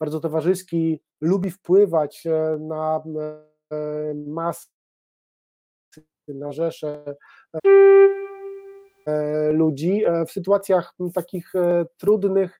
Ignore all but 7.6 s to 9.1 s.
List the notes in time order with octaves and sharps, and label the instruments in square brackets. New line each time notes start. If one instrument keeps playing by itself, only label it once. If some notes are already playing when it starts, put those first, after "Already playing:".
[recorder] G4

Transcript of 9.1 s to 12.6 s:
ludzi. W sytuacjach takich trudnych